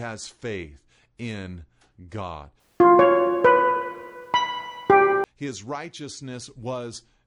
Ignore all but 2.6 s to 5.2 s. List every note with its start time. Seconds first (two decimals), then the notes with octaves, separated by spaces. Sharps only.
2.80 F4
2.99 C#5
3.44 B4
4.34 B5
4.90 G4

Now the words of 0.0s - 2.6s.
has faith in God.